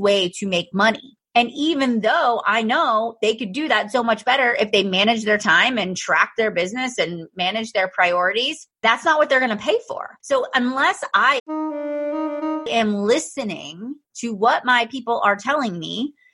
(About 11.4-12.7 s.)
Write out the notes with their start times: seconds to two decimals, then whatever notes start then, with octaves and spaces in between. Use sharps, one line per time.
11.48 D#4
11.70 D4
12.12 D#4
12.27 D4
12.42 D#4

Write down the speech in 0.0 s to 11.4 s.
way to make money. And even though I know they could do that so much better if they manage their time and track their business and manage their priorities, that's not what they're going to pay for. So unless I